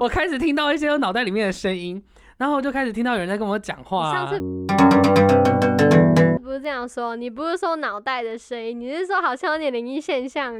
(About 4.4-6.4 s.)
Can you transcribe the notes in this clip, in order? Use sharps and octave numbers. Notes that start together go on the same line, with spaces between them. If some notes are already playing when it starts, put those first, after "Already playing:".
Already playing: F#2
G3
F#2 F#3
G2 G3
G2 G3
G2 G3
C3
B2
B2
D3
E2 E3
E3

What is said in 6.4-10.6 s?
不是这样说，你不是说脑袋的声音，你是说好像有点灵异现象。